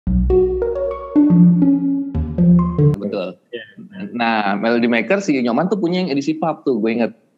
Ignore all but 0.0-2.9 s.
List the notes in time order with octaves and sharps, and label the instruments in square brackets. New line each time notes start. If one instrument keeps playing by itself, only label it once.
[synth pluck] B1
F#4
A#4
C#5
C#6
D4
F3
C#4
D#2
F3
C6
D3